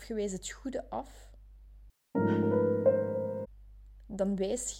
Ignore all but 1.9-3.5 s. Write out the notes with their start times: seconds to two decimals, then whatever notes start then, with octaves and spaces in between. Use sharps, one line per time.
2.15 G#2 F3 A3 C#4 A#4
2.43 A#4
2.51 B4
2.86 C5